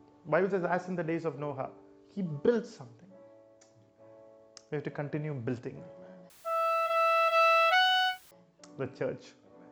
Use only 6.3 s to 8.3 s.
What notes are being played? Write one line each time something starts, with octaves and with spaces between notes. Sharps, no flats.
E5
E5
E5
F#5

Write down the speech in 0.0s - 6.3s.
Bible says, as in the days of Noah, he built something. We have to continue building